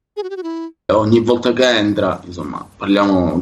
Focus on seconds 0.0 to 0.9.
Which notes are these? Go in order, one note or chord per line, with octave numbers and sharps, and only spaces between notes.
G#4
F#4
G4
F#4
E4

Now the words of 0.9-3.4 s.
ogni volta che entra, insomma, parliamo